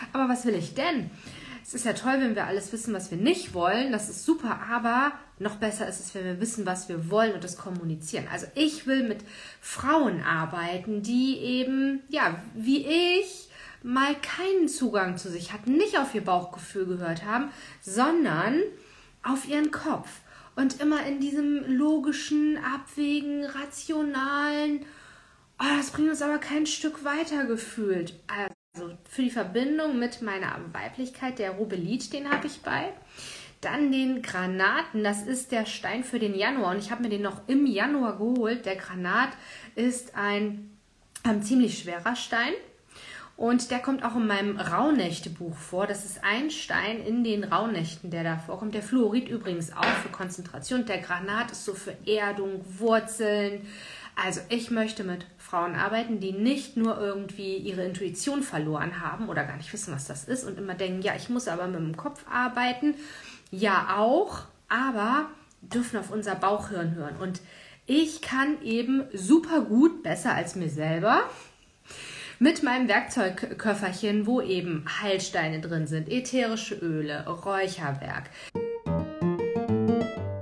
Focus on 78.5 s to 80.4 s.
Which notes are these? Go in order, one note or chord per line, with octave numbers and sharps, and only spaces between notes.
A#4
E2
D#4
F3
A#4
A#3
A2
A#3
E5
G2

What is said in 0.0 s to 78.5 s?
aber was will ich denn? Es ist ja toll, wenn wir alles wissen, was wir nicht wollen. Das ist super, aber noch besser ist es, wenn wir wissen, was wir wollen und das kommunizieren. Also ich will mit Frauen arbeiten, die eben, ja, wie ich, mal keinen Zugang zu sich hatten, nicht auf ihr Bauchgefühl gehört haben, sondern auf ihren Kopf. Und immer in diesem logischen, abwägen, rationalen, oh, das bringt uns aber kein Stück weiter gefühlt. Also für die Verbindung mit meiner Weiblichkeit, der Rubelit, den habe ich bei. Dann den Granaten, das ist der Stein für den Januar und ich habe mir den noch im Januar geholt. Der Granat ist ein, ein ziemlich schwerer Stein und der kommt auch in meinem Rauhnächte-Buch vor. Das ist ein Stein in den Rauhnächten, der da vorkommt. Der Fluorid übrigens auch für Konzentration. Der Granat ist so für Erdung, Wurzeln. Also ich möchte mit Frauen arbeiten, die nicht nur irgendwie ihre Intuition verloren haben oder gar nicht wissen, was das ist und immer denken, ja, ich muss aber mit dem Kopf arbeiten. Ja, auch, aber dürfen auf unser Bauchhirn hören. Und ich kann eben super gut, besser als mir selber, mit meinem Werkzeugköfferchen, wo eben Heilsteine drin sind, ätherische Öle, Räucherwerk,